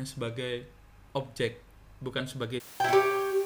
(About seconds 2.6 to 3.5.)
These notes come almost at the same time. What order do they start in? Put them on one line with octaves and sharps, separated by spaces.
G5 E4 C#5 G4